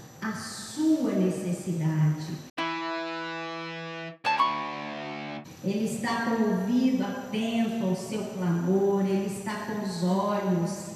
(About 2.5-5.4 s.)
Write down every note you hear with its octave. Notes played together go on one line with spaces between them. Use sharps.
E3 E4
D2 C#5 A5
A#5 B5 C#6